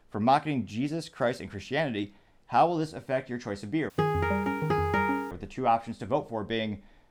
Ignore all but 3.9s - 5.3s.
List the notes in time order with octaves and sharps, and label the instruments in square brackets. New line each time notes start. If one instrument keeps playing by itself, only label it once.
[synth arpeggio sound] D#3 [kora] G#4
[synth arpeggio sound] F2
[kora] A#4
[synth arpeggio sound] G3
[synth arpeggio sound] C#4 [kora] A#4
[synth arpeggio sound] D#3
[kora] G#4
[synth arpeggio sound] F2
[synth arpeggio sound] G3 [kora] A#4
[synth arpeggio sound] C#4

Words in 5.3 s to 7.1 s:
With the two options to vote for being